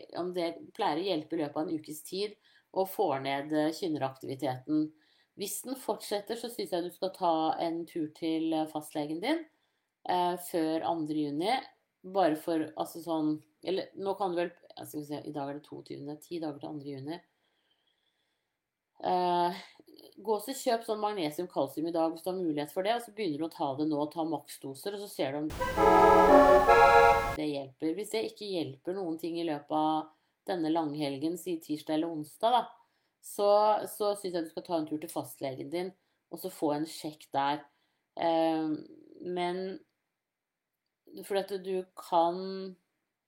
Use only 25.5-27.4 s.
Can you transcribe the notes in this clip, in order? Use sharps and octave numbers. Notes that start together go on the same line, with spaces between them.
C5 B5
F#3 E4 G#4 A4
C#4 F#4 D5
A#4 C#5 F5 G#5 E6